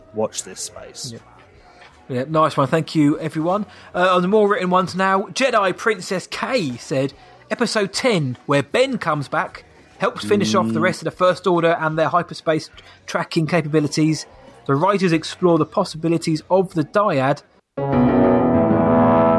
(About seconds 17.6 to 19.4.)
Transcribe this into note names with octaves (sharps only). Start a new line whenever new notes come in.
C#3 C#4
B1
B1 F#2
B1
B1 E2
A2
E2 G#3
B1
A2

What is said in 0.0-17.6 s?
Watch this space. Yeah. Yeah, nice one. Thank you, everyone. Uh, on the more written ones now, Jedi Princess K said, Episode 10, where Ben comes back, helps finish mm. off the rest of the First Order and their hyperspace tracking capabilities. The writers explore the possibilities of the dyad,